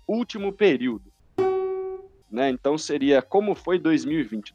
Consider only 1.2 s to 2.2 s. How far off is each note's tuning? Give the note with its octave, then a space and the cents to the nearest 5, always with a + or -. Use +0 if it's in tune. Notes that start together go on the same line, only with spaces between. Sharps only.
F#4 +40